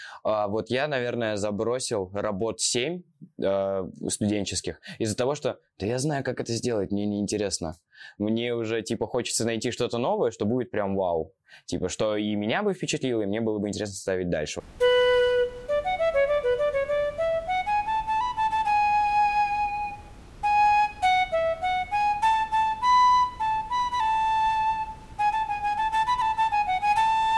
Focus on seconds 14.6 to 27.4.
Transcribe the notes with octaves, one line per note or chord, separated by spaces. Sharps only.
B4
D5
F#5
E5
C#5
D5
B4
D5
C#5
D5
E5
F#5
G#5
A5
A5
B5
A5
A5
G#5
G#5
F#5
E5
F#5
G#5
A5
A5
B5
A5
B5
B5
A5
G#5
A5
G#5
G#5
A5
A5
B5
B5
A5
A5
G#5
F#5
G#5
A5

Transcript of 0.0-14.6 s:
э, вот я, наверное, забросил работ 7 э, студенческих из-за того, что, да я знаю, как это сделать, мне неинтересно. Мне уже, типа, хочется найти что-то новое, что будет прям вау. Типа, что и меня бы впечатлило, и мне было бы интересно ставить дальше.